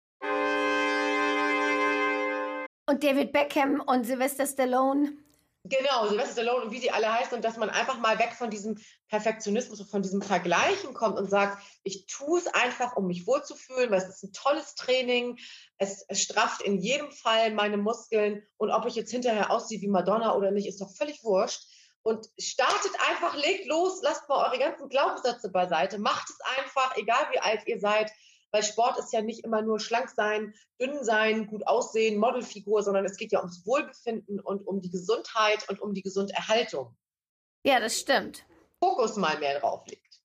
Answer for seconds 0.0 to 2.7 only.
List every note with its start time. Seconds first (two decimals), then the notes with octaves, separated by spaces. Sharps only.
0.23 D4 G4 G#4 C5